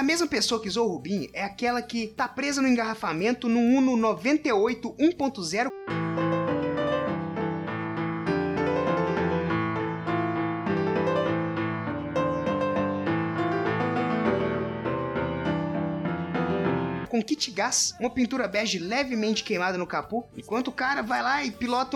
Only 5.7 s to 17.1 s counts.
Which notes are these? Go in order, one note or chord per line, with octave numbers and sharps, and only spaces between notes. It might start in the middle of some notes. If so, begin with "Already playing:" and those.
Already playing: G4
A2 E3
A2 E3 C5
C5
E2 D3 B4
B4
E2 D3 D5
D5
C5
G2 E3
G2 E3 A4
A2 E3
A2 E3
F2 D3 G4
F2 D3 A4
B4
C5
F2 E3 C5
A4
G4
F2 E3 A4
B4
A2 E3
A2 E3 A4
A2 E3 F4
A2 E3
G2 E3 G4
G4
A4
G2 E3 B4
C5
D5
A2 E3 C5
A2 E3
E2 D3
E2 D3 C5
G2 D3 C5
C5
G2 D3 C5
A2 E3
A2 E3 F4
G4
A2 E3 A4
B3
A2 E3 B3
A3
E2 B2 G3
A3
E2 B2
E2 C3 E3 C4
E2 C3 E3
G2 E3 D4
G2 E3
F2 E3
F2 E3 B3
G3
F2 C3 E3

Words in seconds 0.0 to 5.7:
mesma pessoa que zoa o Rubinho é aquela que tá presa no engarrafamento no Uno 98 1.0